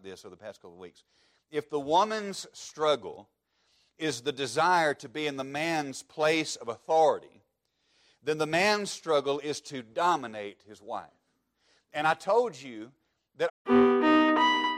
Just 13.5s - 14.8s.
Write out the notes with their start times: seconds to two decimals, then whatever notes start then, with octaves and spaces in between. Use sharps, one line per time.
13.66 B3 G4
14.02 D#4
14.38 B5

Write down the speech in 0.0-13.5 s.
this over the past couple of weeks, if the woman's struggle is the desire to be in the man's place of authority, then the man's struggle is to dominate his wife. And I told you that